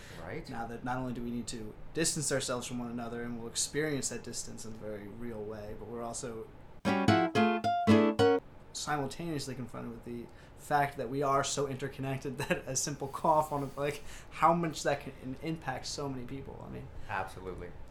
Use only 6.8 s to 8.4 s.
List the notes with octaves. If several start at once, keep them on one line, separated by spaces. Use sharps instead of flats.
G3 C#4 F#4 G4
F3 E4 F#4 G#4 F#5
A3 F4 G#4
F5
A3 B3 D4 E4 G#4
C#4 A#4 F#5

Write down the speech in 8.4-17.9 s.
simultaneously confronted with the fact that we are so interconnected that a simple cough on a, like how much that can impact so many people. I mean, Absolutely.